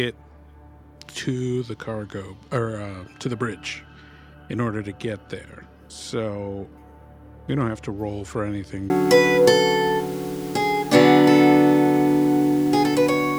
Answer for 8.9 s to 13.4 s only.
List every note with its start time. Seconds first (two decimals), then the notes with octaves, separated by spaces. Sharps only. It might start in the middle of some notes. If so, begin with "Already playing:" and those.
Already playing: D3 F#3 C#4
9.11 B4
9.47 A4
10.55 G#4
10.91 D3 F#3 B3 D4 G#4
11.27 A4
12.73 G#4
12.85 A4
12.97 B4
13.08 C#5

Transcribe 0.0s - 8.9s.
it to the cargo or uh, to the bridge in order to get there. So we don't have to roll for anything